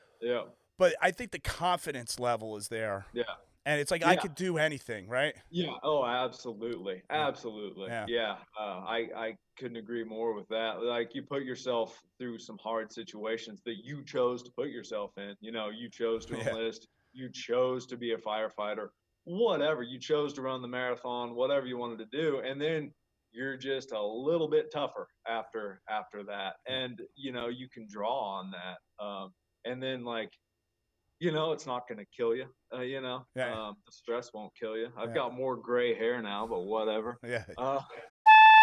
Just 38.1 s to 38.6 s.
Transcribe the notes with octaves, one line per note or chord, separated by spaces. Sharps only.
A5